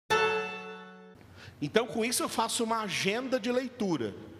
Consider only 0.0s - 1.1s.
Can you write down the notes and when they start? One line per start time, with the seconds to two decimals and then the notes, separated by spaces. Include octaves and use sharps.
0.10 F#3 A4 A5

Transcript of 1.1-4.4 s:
Então, com isso, eu faço uma agenda de leitura,